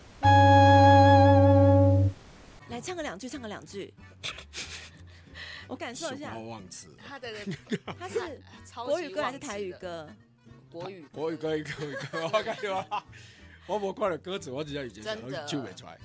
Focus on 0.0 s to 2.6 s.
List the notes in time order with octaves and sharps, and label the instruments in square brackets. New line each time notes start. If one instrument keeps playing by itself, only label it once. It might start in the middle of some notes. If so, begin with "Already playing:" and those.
[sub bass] G2 [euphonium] C#4 [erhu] G#5